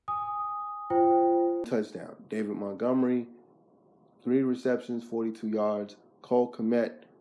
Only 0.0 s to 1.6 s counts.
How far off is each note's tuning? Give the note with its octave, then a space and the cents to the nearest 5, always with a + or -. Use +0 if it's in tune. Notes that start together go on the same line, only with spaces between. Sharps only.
G#5 -10 D#6 +0
F4 -25 C5 +0 G5 +0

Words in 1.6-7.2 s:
touchdown. David Montgomery, three receptions, 42 yards. Cole Kmet,